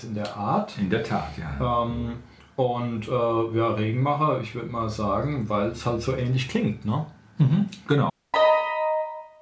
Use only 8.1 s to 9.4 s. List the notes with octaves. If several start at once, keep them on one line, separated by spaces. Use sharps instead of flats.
D#5 A#5 B5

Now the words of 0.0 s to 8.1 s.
in der Art. in der Tat, ja. Ähm, und äh, ja, Regenmacher, ich würde mal sagen, weil es halt so ähnlich klingt, ne? Genau.